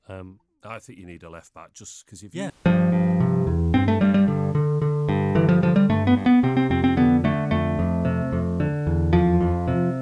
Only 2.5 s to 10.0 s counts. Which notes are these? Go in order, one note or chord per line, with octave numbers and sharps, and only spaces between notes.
G2 F3
G2
C3
E2
G2 C4
A3
G2 G3
G3
D3
D3
D3
G2
D3 E3
F3
D3 F3
G3
G2 A3
B3
G2
B3
C3 C4
C4
F2 C4
C4
D3 B3
D3 A3
F2 A3
F2
C3
F2
D3
E2
F2 F3
F2
C3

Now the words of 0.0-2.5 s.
Um, I think you need a left back just because if Yeah.